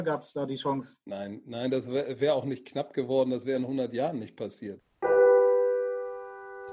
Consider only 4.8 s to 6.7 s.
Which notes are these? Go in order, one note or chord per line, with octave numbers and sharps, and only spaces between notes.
G4 B4